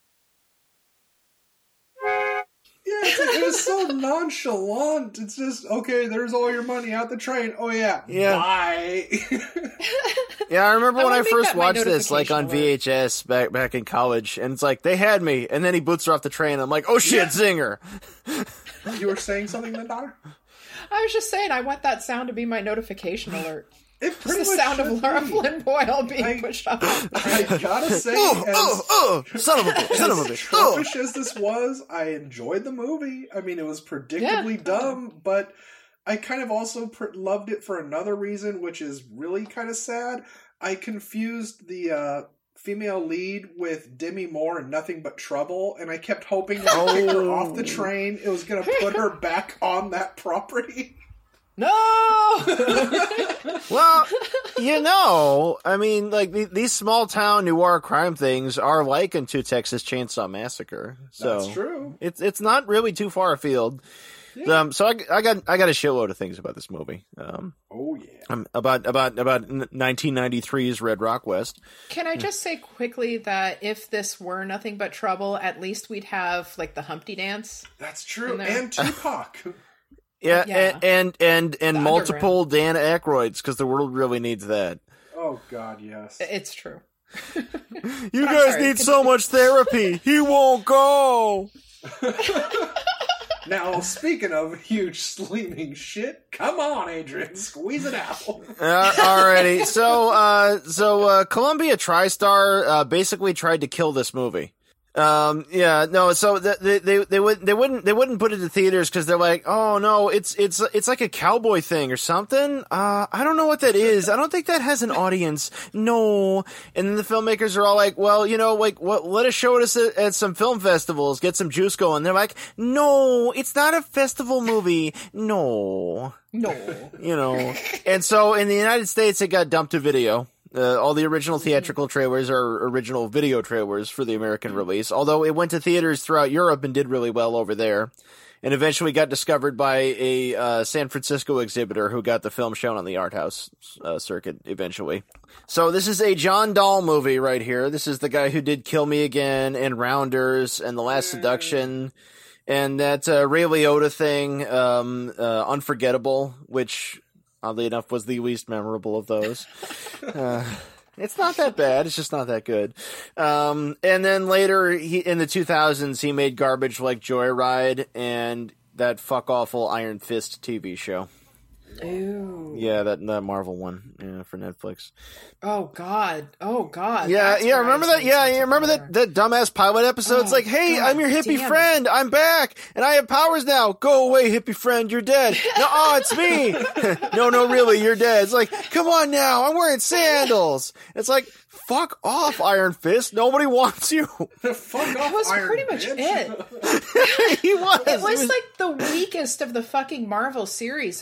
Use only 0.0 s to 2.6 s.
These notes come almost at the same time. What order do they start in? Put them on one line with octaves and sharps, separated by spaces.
C5 G#4 F#5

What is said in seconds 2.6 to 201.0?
Yeah, it's like, it was so nonchalant. It's just okay. There's all your money out the train. Oh yeah, Yeah. Bye. Yeah, I remember I when I first watched this, like on notification VHS back back in college, and it's like they had me, and then he boots her off the train. I'm like, oh shit, Yeah. Zinger. you were saying something, then, daughter? I was just saying, I want that sound to be my notification alert. It It's the sound of Laura be. Flynn Boyle being I- pushed off. I gotta say, Oh, as, oh, oh, son of a bitch, son of a as bitch. Oh. trumpish as this was, I enjoyed the movie. I mean, it was predictably Yeah. dumb, but I kind of also pr- loved it for another reason, which is really kind of sad. I confused the uh, female lead with Demi Moore in Nothing But Trouble, and I kept hoping that oh. kick her off the train, it was going to put her back on that property. No! Well, you know, I mean, like the- these small town noir crime things are likened to Texas Chainsaw Massacre. So That's true. It's it's not really too far afield. Um, so I, I got I got a shitload of things about this movie. Um, Oh, yeah. um, about about about 1993's Red Rock West. Can I just say quickly that if this were nothing but trouble, at least we'd have like the Humpty Dance. That's true. And Tupac. Yeah, Yeah. and and and, and The multiple Dan Aykroyds because the world really needs that. oh, God, yes. It's true. You I'm guys sorry, need so much therapy. He won't go. Now, speaking of huge sleeping shit, come on, Adrian, squeeze it out. Uh, alrighty. So, uh, so, uh, Columbia TriStar, uh, basically tried to kill this movie. Um, yeah, no, so th- they, they, they would, they wouldn't, they wouldn't put it to theaters because they're like, oh no, it's, it's, it's like a cowboy thing or something. Uh, I don't know what that is. I don't think that has an audience. No. And then the filmmakers are all like, well, you know, like, what, let us show it at, at some film festivals, get some juice going. They're like, no, it's not a festival movie. No No. you know. and so in the United States, it got dumped to video. Uh, all the original theatrical trailers are original video trailers for the American release, although it went to theaters throughout Europe and did really well over there. And eventually got discovered by a uh, San Francisco exhibitor who got the film shown on the art house uh, circuit eventually. So this is a John Dahl movie right here. This is the guy who did Kill Me Again and Rounders and The Last Seduction and that uh, Ray Liotta thing, um, uh, Unforgettable, which oddly enough was the least memorable of those. uh, it's not that bad. It's just not that good. Um, and then later, he, in the 2000s, he made garbage like Joyride and that fuck awful Iron Fist TV show. Ooh. Yeah, that that Marvel one, yeah, for Netflix. Oh God. Oh God. Yeah, That's yeah. Remember that? Yeah, of remember that that dumbass pilot episode? it's Oh, like, hey, God I'm your hippie damn it. friend. I'm back, and I have powers now. Go away, hippie friend. You're dead. no, oh, it's me. no, no, really, you're dead. It's like, come on now. I'm wearing sandals. It's like, fuck off, Iron Fist. Nobody wants you. Fuck off, That was Iron pretty much Bitch. it. he was. It He was was- like the weakest of the fucking Marvel series.